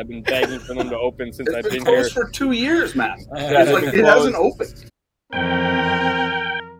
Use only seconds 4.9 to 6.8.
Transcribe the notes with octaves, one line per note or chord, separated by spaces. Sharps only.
F2 E3 C4 A#4 G5